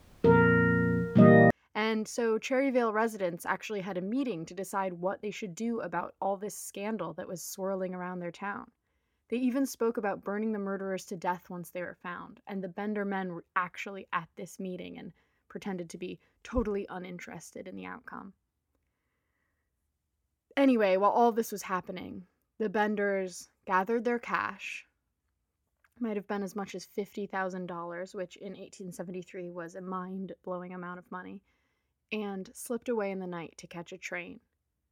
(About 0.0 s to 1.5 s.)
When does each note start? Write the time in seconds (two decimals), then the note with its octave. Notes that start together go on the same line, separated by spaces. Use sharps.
0.24 F2 A#2 A#4
1.16 A#2 E3 G3 A#3 D#5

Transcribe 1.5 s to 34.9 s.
And so Cherryvale residents actually had a meeting to decide what they should do about all this scandal that was swirling around their town. They even spoke about burning the murderers to death once they were found, and the Bender men were actually at this meeting and pretended to be totally uninterested in the outcome. Anyway, while all this was happening, the Benders gathered their cash, might have been as much as $50,000, which in 1873 was a mind blowing amount of money, and slipped away in the night to catch a train.